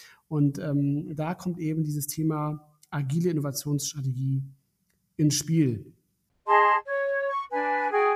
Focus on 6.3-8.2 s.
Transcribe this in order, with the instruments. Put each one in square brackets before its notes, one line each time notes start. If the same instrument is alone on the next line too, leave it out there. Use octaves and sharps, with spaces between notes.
[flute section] G#4 D#5 A5 C6
C#5
C#6
D4 B4 G#5
F#4 G#4 G5 G#5